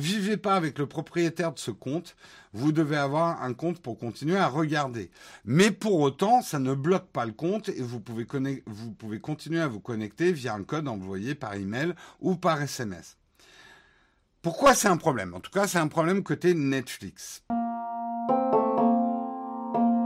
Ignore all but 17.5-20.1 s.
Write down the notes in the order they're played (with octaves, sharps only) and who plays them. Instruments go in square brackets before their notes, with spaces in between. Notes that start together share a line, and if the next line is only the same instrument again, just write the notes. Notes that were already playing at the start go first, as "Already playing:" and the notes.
Already playing: [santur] A#3
C4
A3
A#3
A#3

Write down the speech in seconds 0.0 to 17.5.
vivez pas avec le propriétaire de ce compte, vous devez avoir un compte pour continuer à regarder. Mais pour autant, ça ne bloque pas le compte et vous pouvez, vous pouvez continuer à vous connecter via un code envoyé par email ou par SMS. Pourquoi c'est un problème? En tout cas, c'est un problème côté Netflix.